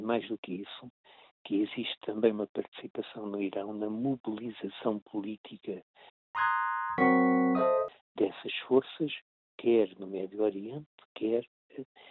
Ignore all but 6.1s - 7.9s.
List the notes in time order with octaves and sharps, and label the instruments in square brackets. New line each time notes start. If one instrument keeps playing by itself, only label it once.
[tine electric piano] A#5 C6 D#6 F#6 G#6
F#3 C4 A#4 F#5 C#6 B6
A4 C5 D#5 E5 D#6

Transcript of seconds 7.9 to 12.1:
dessas forças quer no Médio Oriente, quer eh,